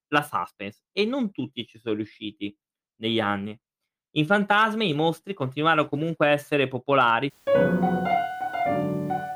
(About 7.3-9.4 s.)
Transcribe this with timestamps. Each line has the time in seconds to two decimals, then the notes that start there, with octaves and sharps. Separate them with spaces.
7.47 C#5
7.55 F#1 F#2 C#3 F3 B3 B4
7.82 F#5
8.05 F5
8.10 F#5
8.41 F#5
8.53 F5
8.65 G#1 F#2 D3 D5
9.10 F#5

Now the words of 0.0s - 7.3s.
la suspense e non tutti ci sono riusciti negli anni. In Fantasmi i mostri continuarono comunque a essere popolari,